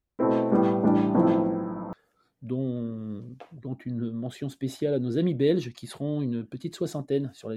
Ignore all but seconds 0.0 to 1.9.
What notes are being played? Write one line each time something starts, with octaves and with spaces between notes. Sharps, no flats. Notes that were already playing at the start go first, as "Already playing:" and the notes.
B2 A3 C4 E4
A2 G3 B3
A1 A2 G3 D4
B1 A2 F3 C4 E4